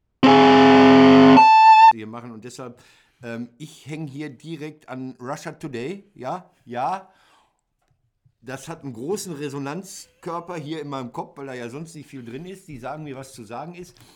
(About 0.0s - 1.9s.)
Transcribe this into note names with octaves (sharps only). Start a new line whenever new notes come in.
C4 G#4
A5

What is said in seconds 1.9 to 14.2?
wir hier machen. Und deshalb, ähm, ich hänge hier direkt an Russia Today. Ja, ja. Das hat einen großen Resonanzkörper hier in meinem Kopf, weil da ja sonst nicht viel drin ist. Die sagen mir, was zu sagen ist.